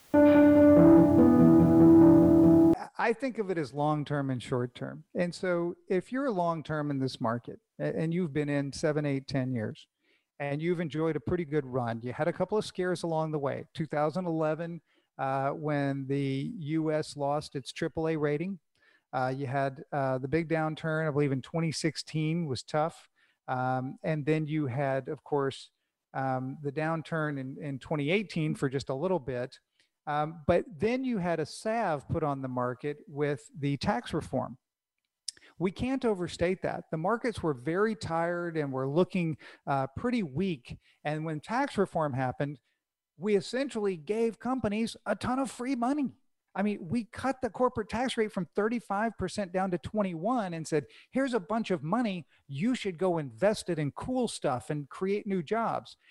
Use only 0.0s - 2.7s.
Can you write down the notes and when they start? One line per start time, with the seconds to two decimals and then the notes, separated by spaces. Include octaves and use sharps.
0.14 D4
0.35 D4
0.55 D4
0.76 E3
0.97 E3
1.18 B3
1.38 E3
1.59 E3
1.80 E3
2.01 D4
2.22 E3
2.43 E3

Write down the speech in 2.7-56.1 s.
I think of it as long term and short term. And so if you're long term in this market and you've been in seven, eight, ten years, and you've enjoyed a pretty good run, you had a couple of scares along the way. 2011, uh, when the U.S. lost its AAA rating, uh, you had uh, the big downturn, I believe in 2016 was tough. Um, and then you had, of course, um, the downturn in, in 2018 for just a little bit. Um, but then you had a salve put on the market with the tax reform. We can't overstate that. The markets were very tired and were looking uh, pretty weak. And when tax reform happened, we essentially gave companies a ton of free money. I mean, we cut the corporate tax rate from 35% down to 21 and said, here's a bunch of money. You should go invest it in cool stuff and create new jobs.